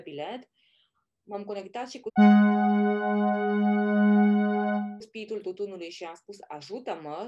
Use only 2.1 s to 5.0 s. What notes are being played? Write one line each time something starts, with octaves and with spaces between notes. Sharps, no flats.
G#3 F#5